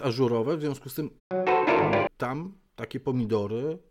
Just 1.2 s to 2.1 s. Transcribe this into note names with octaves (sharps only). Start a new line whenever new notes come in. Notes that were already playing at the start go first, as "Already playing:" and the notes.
F#3
F#4 A4 B4 C5
D4 E4 F4 A4 A#4 D5
G#1
F4 G4 B4 D5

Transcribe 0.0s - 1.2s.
ażurowe, w związku z tym